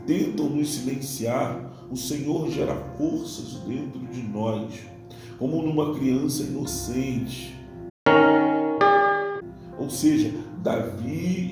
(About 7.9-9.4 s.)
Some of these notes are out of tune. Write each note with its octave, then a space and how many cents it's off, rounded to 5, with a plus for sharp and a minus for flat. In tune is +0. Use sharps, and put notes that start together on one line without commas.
D#3 +0 C#4 +0 A#4 +0
G4 +45 D5 -10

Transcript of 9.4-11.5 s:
Ou seja, Davi